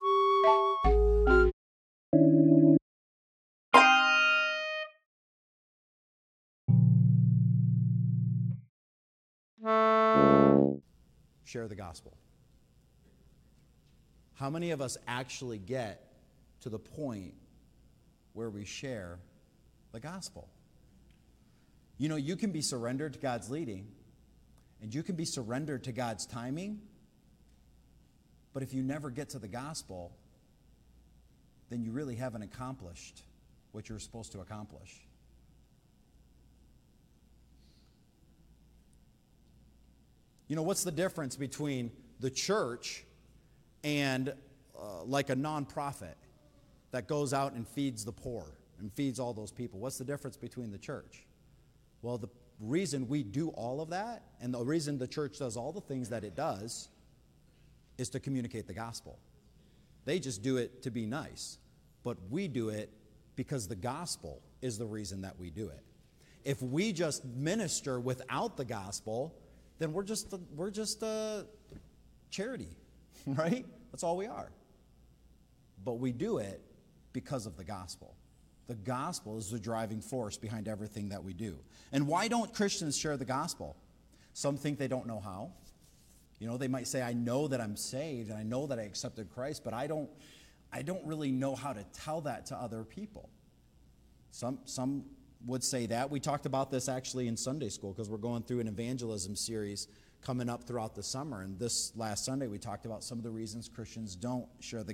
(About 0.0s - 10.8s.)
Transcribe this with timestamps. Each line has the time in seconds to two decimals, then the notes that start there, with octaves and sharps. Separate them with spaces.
0.01 G4 C#6
0.44 E5 A5
0.84 A1 G#4 F#5
1.27 C4 F#4 F6
2.13 D#3 C#4 D4 E4
3.74 C4 D#4 D#5 F5 G5 C6 F6
6.68 A#2 C#3 F3
9.60 A3
10.15 C#2